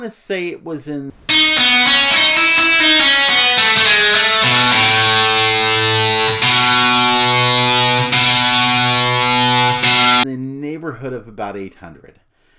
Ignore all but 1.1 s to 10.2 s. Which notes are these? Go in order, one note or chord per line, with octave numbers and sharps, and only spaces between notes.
D#4
B3
C#4
E4
D#4
E4
E4
D#4
C#4
B3
A3
A3
G#3
A3
B2
A2
B2
B2
B2